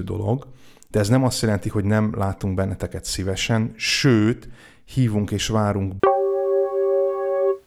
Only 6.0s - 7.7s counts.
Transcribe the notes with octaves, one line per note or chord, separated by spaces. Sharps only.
G4 C#5